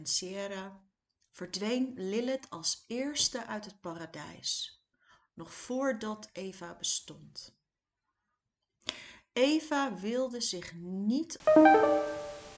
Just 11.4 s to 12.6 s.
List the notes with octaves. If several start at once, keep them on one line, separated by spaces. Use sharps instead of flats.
D#5
D#4
G5
A4
D5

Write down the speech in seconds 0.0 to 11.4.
Sira verdween Lilith als eerste uit het paradijs, nog voordat Eva bestond. Eva wilde zich niet